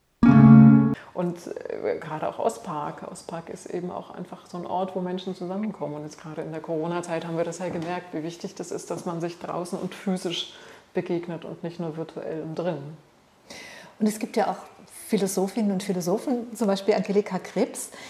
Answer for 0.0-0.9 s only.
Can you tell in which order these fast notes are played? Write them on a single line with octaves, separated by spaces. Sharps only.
A#3 C#4 C#3 A3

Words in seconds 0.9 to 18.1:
Und äh, gerade auch Ostpark. Ostpark ist eben auch einfach so ein Ort, wo Menschen zusammenkommen. Und jetzt gerade in der Corona-Zeit haben wir das ja gemerkt, wie wichtig das ist, dass man sich draußen und physisch begegnet und nicht nur virtuell und drin. Und es gibt ja auch Philosophinnen und Philosophen, zum Beispiel Angelika Krebs,